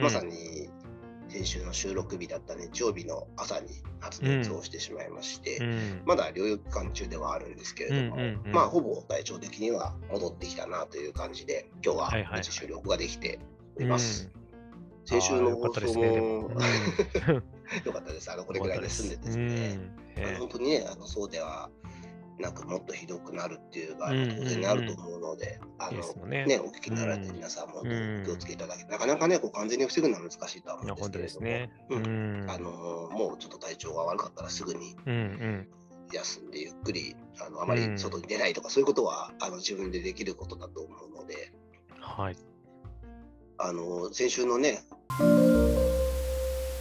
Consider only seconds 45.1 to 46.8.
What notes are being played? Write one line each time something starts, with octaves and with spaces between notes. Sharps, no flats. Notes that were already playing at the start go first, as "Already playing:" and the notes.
Already playing: C3 C6 F6
F3 A#3 D4 D5
C5
C2 A#4
C5